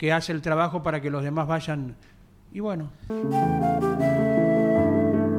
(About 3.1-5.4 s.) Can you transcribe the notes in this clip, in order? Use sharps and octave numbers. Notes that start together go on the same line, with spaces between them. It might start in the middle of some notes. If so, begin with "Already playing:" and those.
Already playing: A3
C#3
G5
E2
A3 F5
A3 G4
C#3 E5
A3
E3
A3
G2
A3
A3